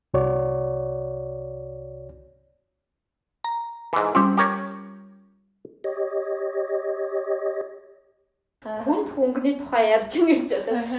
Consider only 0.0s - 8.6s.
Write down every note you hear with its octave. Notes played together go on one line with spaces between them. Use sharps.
C2 F#4 C#5 D5
A#5
G#2 E3
G3 C4 C#4 F4 G4
G4 A#4 C#5
G4 C#5 D#5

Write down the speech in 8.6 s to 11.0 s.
хүнд хөнгөний тухай ярьж ийн гэж одоо.